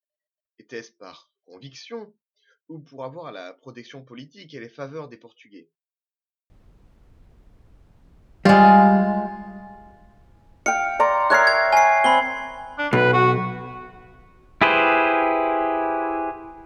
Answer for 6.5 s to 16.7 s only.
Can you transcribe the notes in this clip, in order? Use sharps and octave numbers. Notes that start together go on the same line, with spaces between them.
G3 G#3 F4
F5 G5 C#7
D5 A#5 C6
A#4 C#5 E5 F#6 C7
G#6
G#5 C7
C4 B5 G7
D4
B1 B4
F#4
E4 G4 G#4 B4 C5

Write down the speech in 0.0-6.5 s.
Était-ce par conviction ou pour avoir la protection politique et les faveurs des Portugais?